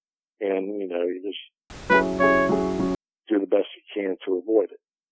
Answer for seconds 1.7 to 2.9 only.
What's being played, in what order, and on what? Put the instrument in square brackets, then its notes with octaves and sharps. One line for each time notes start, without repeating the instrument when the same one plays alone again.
[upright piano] F#3 C#4 E4 G#4 [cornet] B4
[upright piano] F#3 C#4 E4 G#4 [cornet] C#5
[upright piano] F#3 C#4 E4 G#4
F#3 C#4